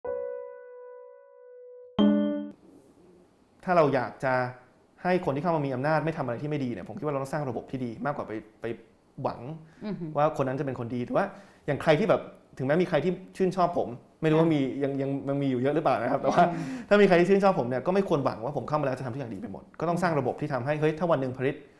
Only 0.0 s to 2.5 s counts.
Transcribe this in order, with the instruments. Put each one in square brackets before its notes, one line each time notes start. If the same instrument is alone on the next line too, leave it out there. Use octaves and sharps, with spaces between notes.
[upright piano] B4 C#5
[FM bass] G#3 [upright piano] D4 G7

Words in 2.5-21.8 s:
ถ้าเราอยากจะให้คนที่เข้ามามีอำนาจไม่ทำอะไรที่ไม่ดีเนี่ยผมคิดว่าเราต้องสร้างระบบที่ดีมากกว่าไปไปหวังว่าคนนั้นจะเป็นคนดีแต่ว่าอย่างใครที่แบบถึงแม้มีใครที่ชื่นชอบผมไม่รู้ว่ามียังยังมันมีอยู่เยอะหรือเปล่านะครับ แต่ว่าถ้ามีใครที่ชื่นชอบผมเนี่ยก็ไม่ควรหวังว่าผมเข้ามาแล้วจะทำทุกอย่างดีไปหมด ก็ต้องสร้างระบบที่ทำให้เฮ้ยถ้าวันหนึ่งผลิต